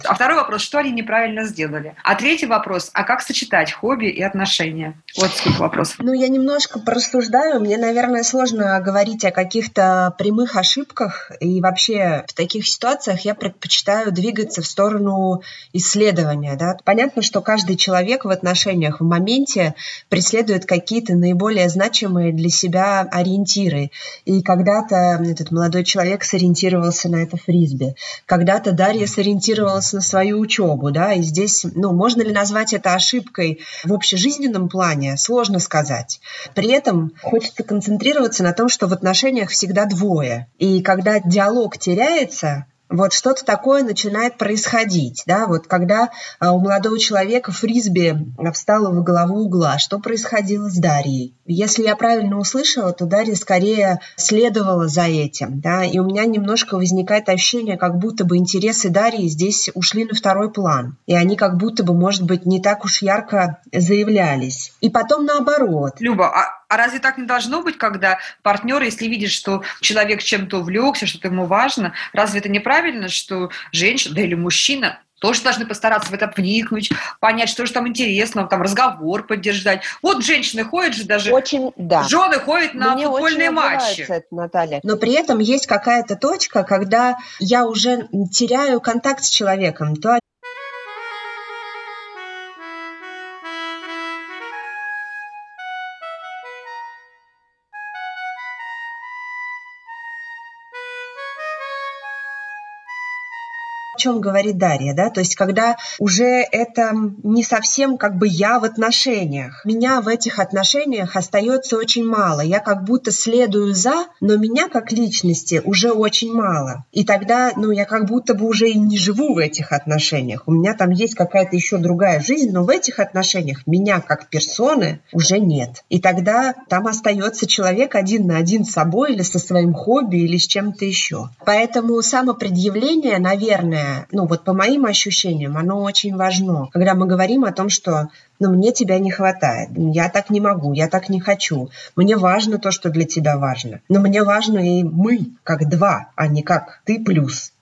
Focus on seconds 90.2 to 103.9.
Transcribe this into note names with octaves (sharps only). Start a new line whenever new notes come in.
B4
B4
C#5
B4
G#4
A#4
G#4
A#4
G#4
A#4
G#4
A#4
G#4
F#4
E4
F#4
E4
F#4
E4
F#4
A#4
G#5
G#5
F#5
E5
F#5
B4
A#5
G#5
F#5
F#5
B5
A#5
B5
A#5
B4
C#5
D#5
C#5
G#5
B5
A#5
A#5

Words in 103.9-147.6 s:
чем говорит Дарья, да, то есть когда уже это не совсем как бы я в отношениях. Меня в этих отношениях остается очень мало. Я как будто следую за, но меня как личности уже очень мало. И тогда, ну, я как будто бы уже и не живу в этих отношениях. У меня там есть какая-то еще другая жизнь, но в этих отношениях меня как персоны уже нет. И тогда там остается человек один на один с собой или со своим хобби или с чем-то еще. Поэтому самопредъявление, наверное, ну вот по моим ощущениям, оно очень важно. Когда мы говорим о том, что ну, мне тебя не хватает, я так не могу, я так не хочу. Мне важно то, что для тебя важно. Но мне важно и мы, как два, а не как ты плюс.